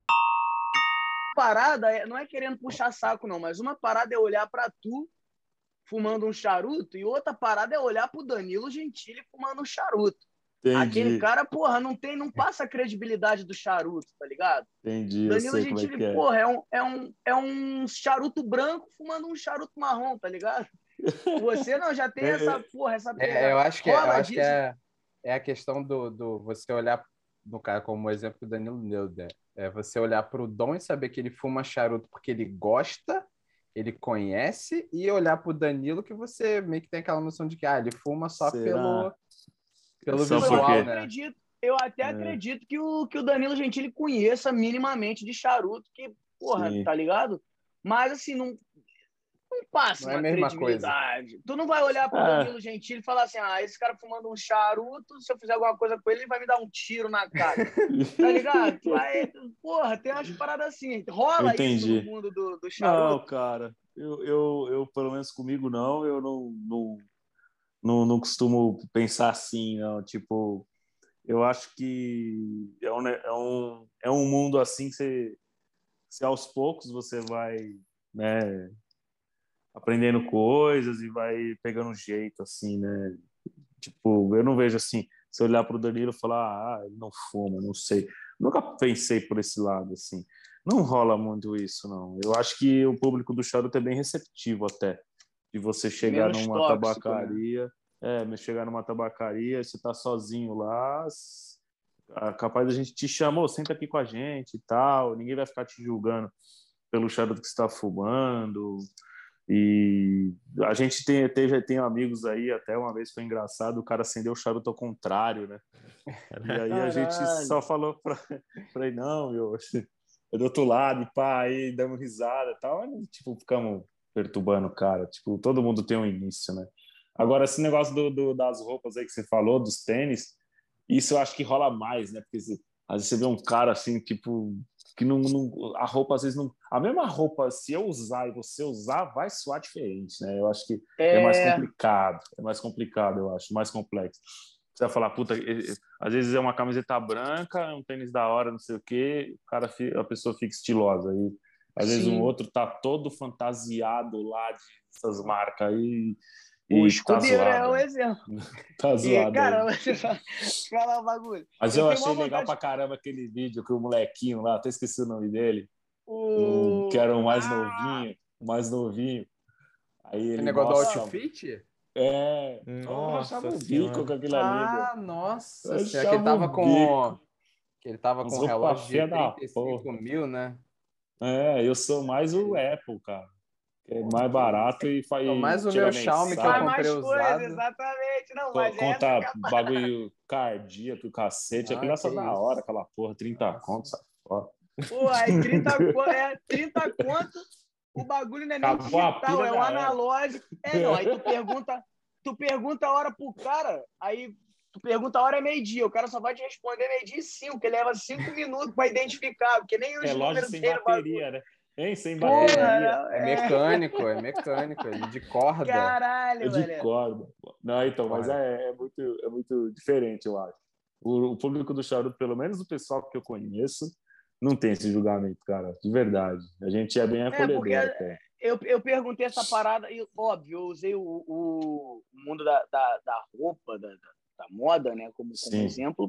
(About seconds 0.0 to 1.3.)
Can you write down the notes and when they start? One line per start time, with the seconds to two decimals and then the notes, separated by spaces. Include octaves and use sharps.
0.09 A#5 C6 C#6 D#6 E7
0.74 D#6 A#6 C#7 F7